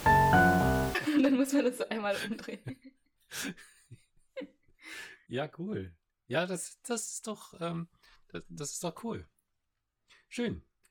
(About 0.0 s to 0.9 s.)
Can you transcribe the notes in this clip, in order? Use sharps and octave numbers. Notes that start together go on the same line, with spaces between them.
F#1 A5 A6
F#2 F3 F#5 F#6
C2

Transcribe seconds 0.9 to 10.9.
und dann muss man das so einmal umdrehen. Ja, cool. Ja, das, das ist doch, ähm, das, das ist doch cool. Schön.